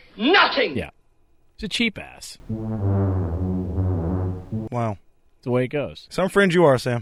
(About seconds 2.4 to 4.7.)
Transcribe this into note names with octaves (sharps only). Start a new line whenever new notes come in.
A2
G2
F#2
E2
F#2
E2
G2
F#2
E2
F#2
A2